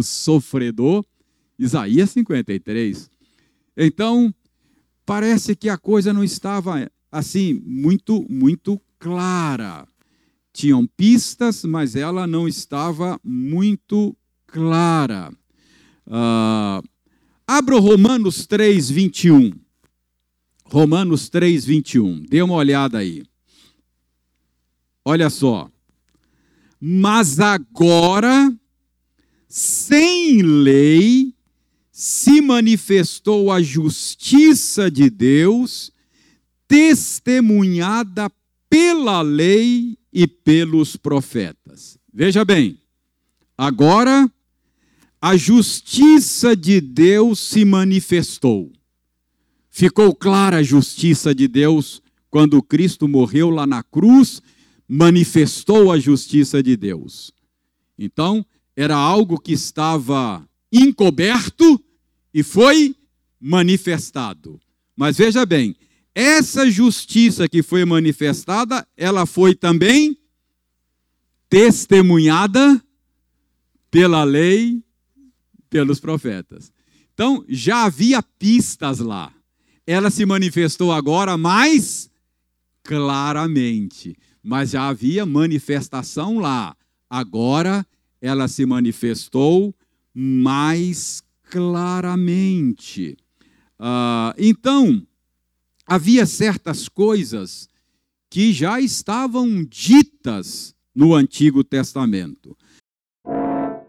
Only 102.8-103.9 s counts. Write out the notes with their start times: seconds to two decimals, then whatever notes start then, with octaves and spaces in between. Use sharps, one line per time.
103.27 G#1 C#2 C#3 A3 A#3 E4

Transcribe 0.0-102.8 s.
sofredor. Isaías 53. Então, parece que a coisa não estava assim muito muito clara. Tinham pistas, mas ela não estava muito clara. Uh, abra Romanos 3, 21. Romanos 3, 21. Dê uma olhada aí. Olha só. Mas agora, sem lei, se manifestou a justiça de Deus, testemunhada pela lei e pelos profetas. Veja bem, agora a justiça de Deus se manifestou. Ficou clara a justiça de Deus quando Cristo morreu lá na cruz, manifestou a justiça de Deus. Então, era algo que estava encoberto e foi manifestado. Mas veja bem, essa justiça que foi manifestada, ela foi também testemunhada pela lei, pelos profetas. Então, já havia pistas lá. Ela se manifestou agora mais claramente, mas já havia manifestação lá. Agora ela se manifestou mais claramente. Uh, então, havia certas coisas que já estavam ditas no Antigo Testamento,